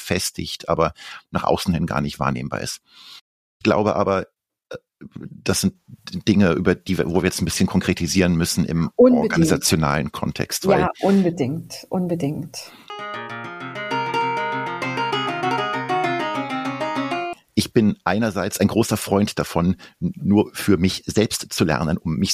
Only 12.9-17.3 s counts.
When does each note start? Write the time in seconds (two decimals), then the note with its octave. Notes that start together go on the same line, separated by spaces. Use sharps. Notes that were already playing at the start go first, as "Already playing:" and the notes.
Already playing: G#4
12.99 G#3
13.14 A#2
13.29 A#2
13.44 F3
13.60 C3
13.75 G#3
13.91 C3 A#4
14.06 F3
14.14 A#4
14.21 C3
14.37 G#3
14.52 C3
14.66 F3
14.82 C3 C5
14.97 G#3 A#4
15.12 C3 G#4
15.27 D#3 F4
15.43 C3 F#4
15.51 A#4
15.58 G#3 G#4
15.73 C3 A#4
15.89 D#3 F#4
16.04 C3 F4
16.19 G#3 D#4
16.34 C3 C#4
16.49 D#3 C4
16.65 C3 C#4
16.80 G#3 D#4
16.95 C3 C#4
17.11 F#3 F4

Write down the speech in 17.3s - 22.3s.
ich bin einerseits ein großer Freund davon, nur für mich selbst zu lernen, um mich